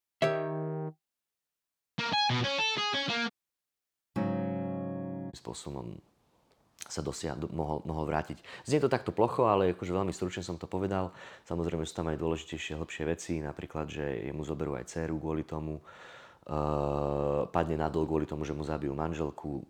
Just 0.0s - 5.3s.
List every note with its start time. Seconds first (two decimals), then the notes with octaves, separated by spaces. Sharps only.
0.22 D#3 G4 C#5 E5
1.99 A#3
2.13 G#5
2.30 B2
2.44 C#4
2.59 A4
2.78 G#4
2.94 C#4
3.09 A#3
4.16 G#2 C#3 F#3 C#4 D#4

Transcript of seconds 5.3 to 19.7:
spôsobom sa dosia, mohol, mohol vrátiť. Znie to takto plocho, ale akože veľmi stručne som to povedal. Samozrejme sú tam aj dôležitejšie, hlbšie veci, napríklad, že jemu zoberú aj dceru kvôli tomu, Uh, padne na dol kvôli tomu, že mu zabijú manželku,